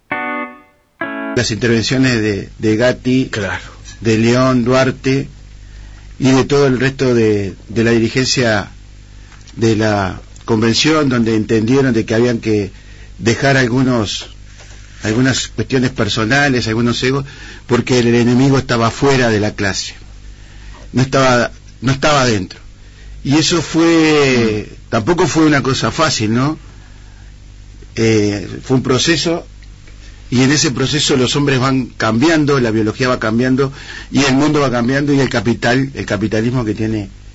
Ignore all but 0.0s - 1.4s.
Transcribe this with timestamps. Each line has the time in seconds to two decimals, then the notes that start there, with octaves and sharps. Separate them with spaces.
0.12 B3 D4 F#4
1.01 A3 C#4 E4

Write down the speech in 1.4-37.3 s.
las intervenciones de, de Gatti, claro. de León Duarte y de todo el resto de, de la dirigencia de la convención donde entendieron de que habían que dejar algunos algunas cuestiones personales, algunos egos, porque el enemigo estaba fuera de la clase, no estaba no estaba dentro. Y eso fue tampoco fue una cosa fácil, ¿no? Eh, fue un proceso y en ese proceso los hombres van cambiando, la biología va cambiando y el mundo va cambiando y el capital, el capitalismo que tiene